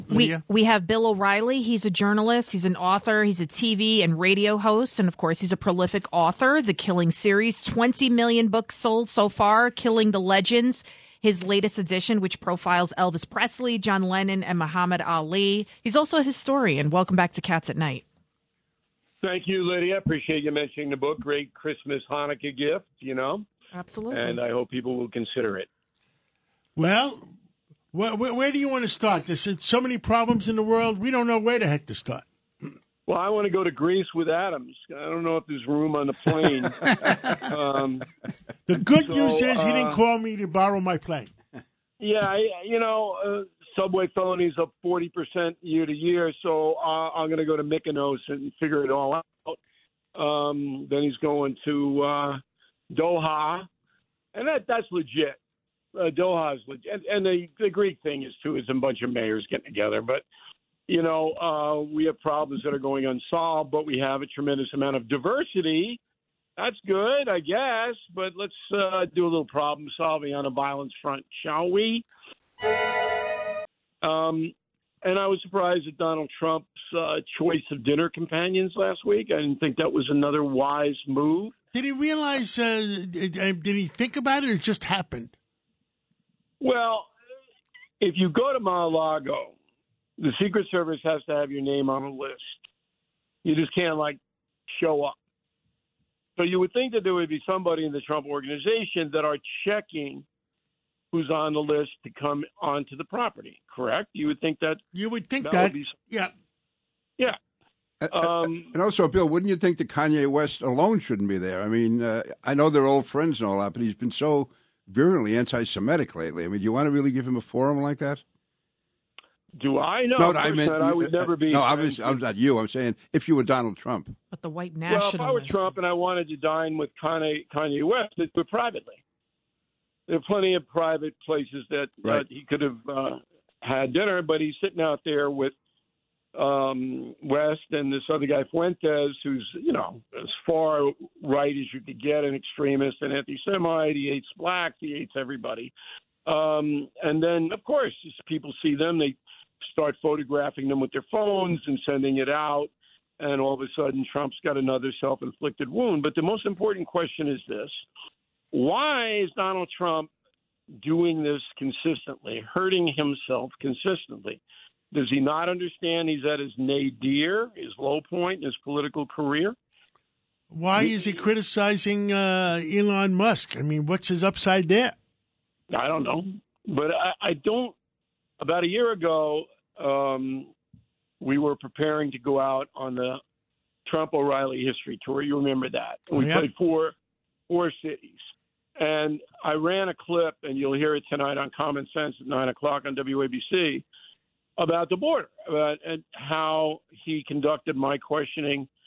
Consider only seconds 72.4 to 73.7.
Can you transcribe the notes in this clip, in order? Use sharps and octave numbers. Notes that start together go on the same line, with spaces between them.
A4 B4 D#5 F5 F#5 B5
D#5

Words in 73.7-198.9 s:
Um, and I was surprised at Donald Trump's uh, choice of dinner companions last week. I didn't think that was another wise move. Did he realize? Uh, did he think about it, or it just happened? Well, if you go to Mar-a-Lago, the Secret Service has to have your name on a list. You just can't like show up. So you would think that there would be somebody in the Trump organization that are checking who's on the list to come onto the property. Correct? You would think that. You would think that. that would be, yeah. Yeah. Um, and also, Bill, wouldn't you think that Kanye West alone shouldn't be there? I mean, uh, I know they're old friends and all that, but he's been so virulently anti-Semitic lately. I mean, do you want to really give him a forum like that? Do I know? No, I mean, I would never be. No, I was, I was not you. I'm saying if you were Donald Trump. But the white Well, nationalists. if I were Trump and I wanted to dine with Kanye, Kanye West, I'd privately. There are plenty of private places that, Right. that he could have uh, had dinner, but he's sitting out there with um, West and this other guy Fuentes, who's you know as far right as you could get, an extremist, an anti-Semite. He hates blacks. He hates everybody. Um, and then, of course, as people see them, they start photographing them with their phones and sending it out. And all of a sudden, Trump's got another self-inflicted wound. But the most important question is this: Why is Donald Trump doing this consistently, hurting himself consistently? Does he not understand he's at his nadir, his low point in his political career? Why is he criticizing uh, Elon Musk? I mean, what's his upside there? I don't know, but I, I don't. About a year ago, um, we were preparing to go out on the Trump O'Reilly history tour. You remember that? We Yeah. played four four cities, and I ran a clip, and you'll hear it tonight on Common Sense at nine o'clock on WABC about the border about and how he conducted my questioning,